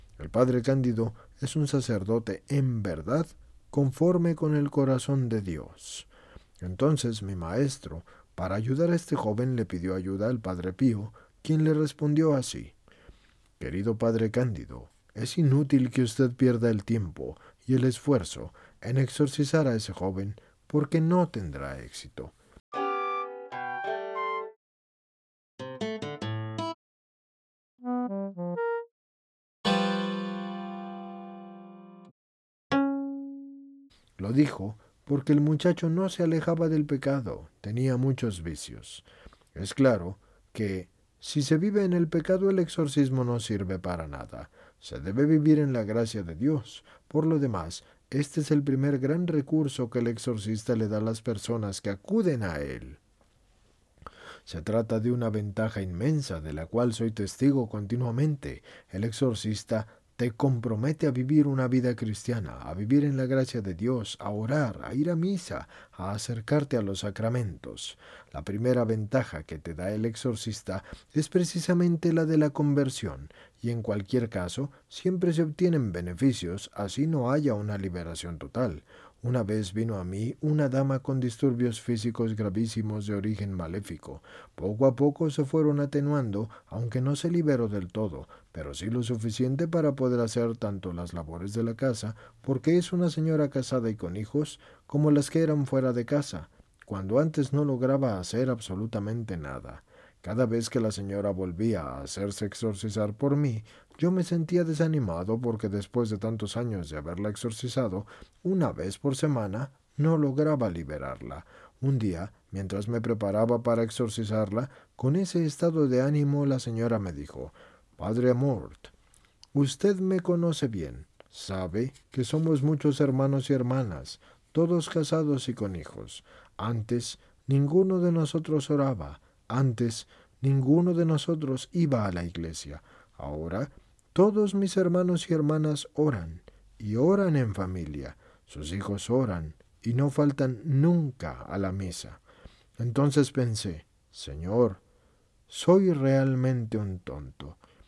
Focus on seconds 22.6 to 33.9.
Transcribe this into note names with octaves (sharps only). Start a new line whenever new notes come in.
B3 C#4 G4 D6
B2 G5
G3 A3
C6
C3
A3
D3
A2
E4
B3
G3
F3
A#4
F3 G3 B4 A5 C#6
C#4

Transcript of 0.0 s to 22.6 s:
El padre Cándido es un sacerdote en verdad conforme con el corazón de Dios. Entonces mi maestro, para ayudar a este joven, le pidió ayuda al padre Pío, quien le respondió así Querido padre Cándido, es inútil que usted pierda el tiempo y el esfuerzo en exorcizar a ese joven, porque no tendrá éxito.